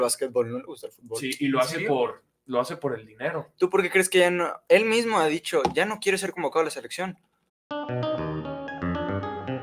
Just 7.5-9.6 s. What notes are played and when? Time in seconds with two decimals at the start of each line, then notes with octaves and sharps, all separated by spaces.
7.71 D4
7.89 B2
8.03 D#4
8.18 D#2
8.45 C#4
8.68 G#5
8.82 F2
8.95 D4
9.09 G2
9.23 G#4
9.48 C3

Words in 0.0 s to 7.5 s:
básquetbol, no le gusta el fútbol. Sí, y lo ¿En hace por lo hace por el dinero. ¿Tú por qué crees que ya no? Él mismo ha dicho, ya no quiere ser convocado a la selección.